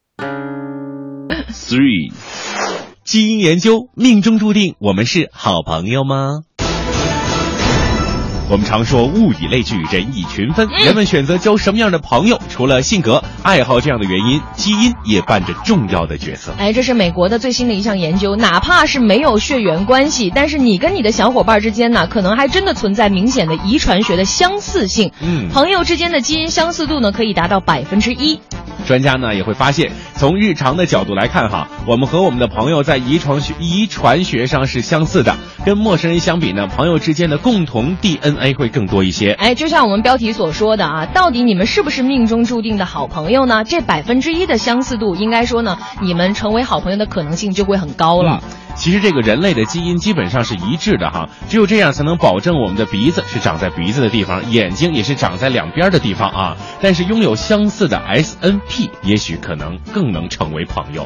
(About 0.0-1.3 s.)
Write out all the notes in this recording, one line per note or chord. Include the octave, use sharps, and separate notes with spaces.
C#3 D4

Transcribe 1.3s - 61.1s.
Three，基因研究命中注定我们是好朋友吗？我们常说物以类聚，人以群分。人们选择交什么样的朋友，除了性格、爱好这样的原因，基因也扮着重要的角色。哎，这是美国的最新的一项研究，哪怕是没有血缘关系，但是你跟你的小伙伴之间呢，可能还真的存在明显的遗传学的相似性。嗯朋友之间的基因相似度呢，可以达到百分之一。专家呢也会发现，从日常的角度来看哈，我们和我们的朋友在遗传学遗传学上是相似的，跟陌生人相比呢，朋友之间的共同 DNA 会更多一些。哎，就像我们标题所说的啊，到底你们是不是命中注定的好朋友呢？这百分之一的相似度，应该说呢，你们成为好朋友的可能性就会很高了。嗯其实这个人类的基因基本上是一致的哈，只有这样才能保证我们的鼻子是长在鼻子的地方，眼睛也是长在两边的地方啊。但是拥有相似的 SNP，也许可能更能成为朋友。